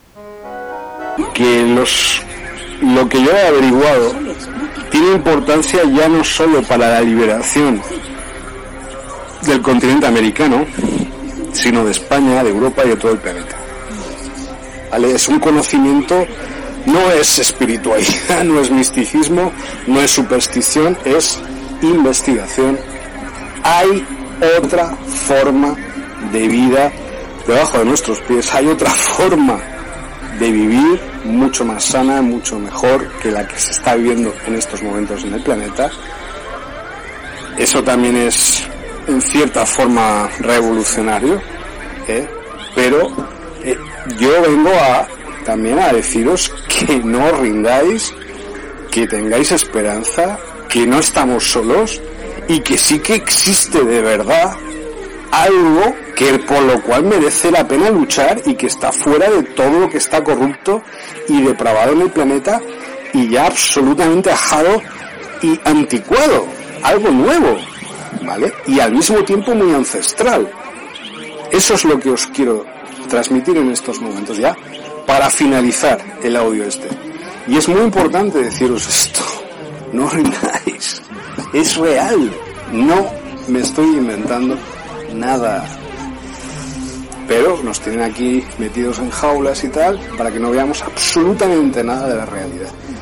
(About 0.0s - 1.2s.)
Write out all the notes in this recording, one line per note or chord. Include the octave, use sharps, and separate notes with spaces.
G#3
C#4 F#4 B4
D#4
F#4 A4 E5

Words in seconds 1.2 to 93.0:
que los, lo que yo he averiguado tiene importancia ya no solo para la liberación del continente americano, sino de España, de Europa y de todo el planeta. Es un conocimiento, no es espiritualidad, no es misticismo, no es superstición, es investigación. Hay otra forma de vida debajo de nuestros pies, hay otra forma de vivir mucho más sana, mucho mejor que la que se está viviendo en estos momentos en el planeta. Eso también es en cierta forma revolucionario, ¿eh? pero eh, yo vengo a también a deciros que no rindáis, que tengáis esperanza, que no estamos solos y que sí que existe de verdad algo que por lo cual merece la pena luchar y que está fuera de todo lo que está corrupto y depravado en el planeta y ya absolutamente ajado y anticuado, algo nuevo, ¿vale? Y al mismo tiempo muy ancestral. Eso es lo que os quiero transmitir en estos momentos ya, para finalizar el audio este. Y es muy importante deciros esto, no rindáis, es real, no me estoy inventando nada. Pero nos tienen aquí metidos en jaulas y tal para que no veamos absolutamente nada de la realidad.